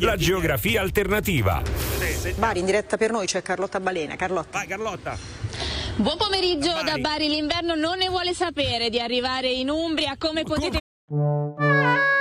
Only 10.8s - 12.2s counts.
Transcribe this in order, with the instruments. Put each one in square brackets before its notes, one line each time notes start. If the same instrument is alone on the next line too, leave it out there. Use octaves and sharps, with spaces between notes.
[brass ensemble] D3
[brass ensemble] D3 [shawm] D5
[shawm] C#5
B4
C#5